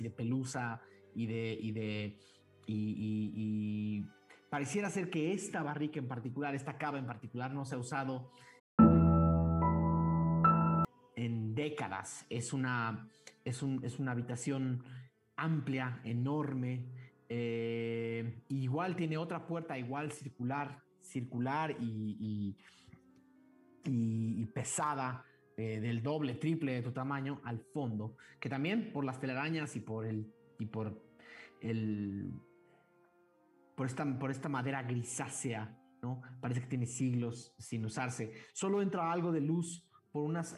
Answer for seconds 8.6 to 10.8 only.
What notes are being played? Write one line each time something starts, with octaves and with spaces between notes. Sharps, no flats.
E2 E3 E6
B5
E6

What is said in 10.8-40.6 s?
en décadas. Es una es, un- es una habitación amplia, enorme. eh, igual tiene otra puerta, igual circular, circular y, y- pesada, eh, del doble, triple de tu tamaño al fondo, que también por las telarañas y por el y por el por esta, por esta madera grisácea, ¿no? Parece que tiene siglos sin usarse. Solo entra algo de luz por unas